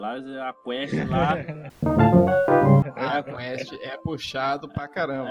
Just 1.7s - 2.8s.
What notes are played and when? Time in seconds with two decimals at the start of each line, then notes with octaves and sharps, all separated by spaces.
1.82 D#2 D#4
1.96 D2 A2 F4 F5 A5
2.13 F#2 F3
2.27 C#5 F#5
2.48 D#4 F4 G4 B4
2.61 G#2 C#3 G3 C6